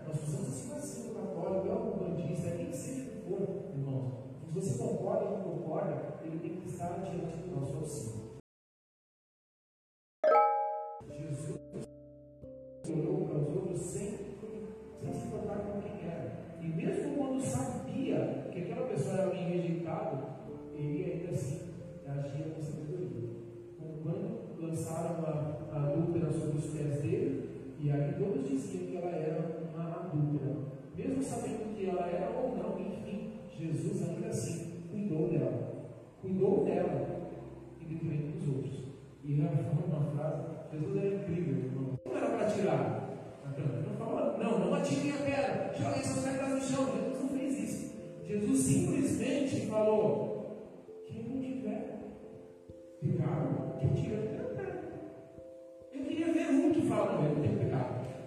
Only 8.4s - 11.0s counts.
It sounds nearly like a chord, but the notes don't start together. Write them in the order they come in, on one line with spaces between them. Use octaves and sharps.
D#5 C#5 A#4 G#5